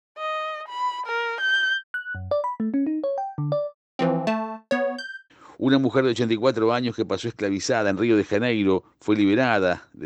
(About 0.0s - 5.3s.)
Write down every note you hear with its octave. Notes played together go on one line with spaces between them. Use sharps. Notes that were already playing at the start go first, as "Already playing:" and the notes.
D#5
B5
A#4
G6
F#6
F#2
D5
B5
A3
C#4
D#4
C#5
G5
D3
D5
E3 F3 C4
A3 A5
B3 C#5
G6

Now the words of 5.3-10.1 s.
Una mujer de 84 años que pasó esclavizada en Río de Janeiro fue liberada de